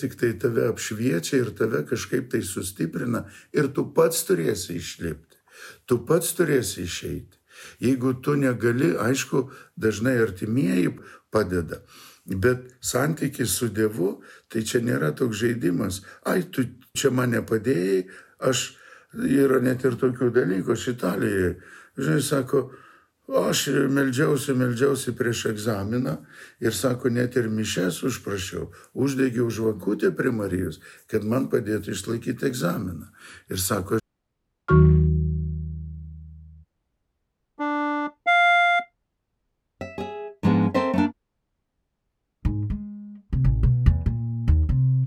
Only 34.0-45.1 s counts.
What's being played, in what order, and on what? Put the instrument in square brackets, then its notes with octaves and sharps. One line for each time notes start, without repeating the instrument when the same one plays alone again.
[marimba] D#2 D#3 F#3 F#4 C#6 F6
[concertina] D4
F5
[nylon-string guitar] E5
G#4 E5
G#2 F3 G#3 B3 D4
C4 A4 A#4 C5 D#5 E5
A3 A#3 D4
[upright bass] G#2
G#3
C3
A1
B2
E2
A#2
D#2
C3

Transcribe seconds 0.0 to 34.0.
tik tai tave apšviečia ir tave kažkaip tai sustiprina ir tu pats turėsi išlipti. Tu pats turėsi išeiti. Jeigu tu negali, aišku, dažnai artimieji padeda. Bet santykis su Dievu, tai čia nėra toks žaidimas. Ai, tu čia mane padėjai, aš yra net ir tokių dalykų, aš Italijoje. Žinai, sako, Aš meldžiausi, meldžiausi prieš egzaminą ir sako, net ir mišes užprašiau, uždegiau žvakutę prie Marijos, kad man padėtų išlaikyti egzaminą. Ir sako,